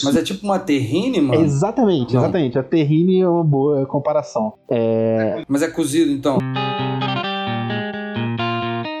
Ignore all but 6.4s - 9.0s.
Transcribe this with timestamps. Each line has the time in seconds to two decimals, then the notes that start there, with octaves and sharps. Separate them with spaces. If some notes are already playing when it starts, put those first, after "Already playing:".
Already playing: C3
6.56 G3 G#4
6.79 C3
7.01 G3 G#4
7.08 G4
7.16 F4
7.23 G3 G4
7.47 A#2
7.70 G#3
7.94 G#3
8.16 A#2
8.39 A#2 F4
8.62 A#2
8.85 D#4